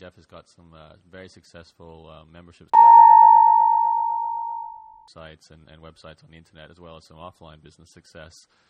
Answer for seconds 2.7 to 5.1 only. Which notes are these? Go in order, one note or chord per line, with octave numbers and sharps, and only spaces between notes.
A5 A#5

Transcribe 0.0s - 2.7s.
Jeff has got some uh, very successful uh, membership